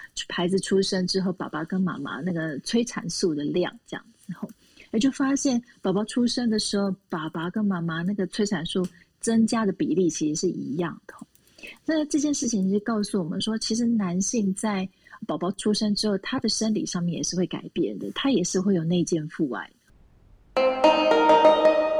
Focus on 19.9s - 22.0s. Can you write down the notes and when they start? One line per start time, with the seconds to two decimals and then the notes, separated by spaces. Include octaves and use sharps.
20.57 C4
20.84 D#4
21.11 A#4
21.29 D#4
21.45 D#5
21.65 D#5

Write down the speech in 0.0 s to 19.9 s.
孩子出生之后，爸爸跟妈妈那个催产素的量，这样子后，也就发现宝宝出生的时候，爸爸跟妈妈那个催产素增加的比例其实是一样的。那这件事情就告诉我们说，其实男性在宝宝出生之后，他的生理上面也是会改变的，他也是会有内建父爱。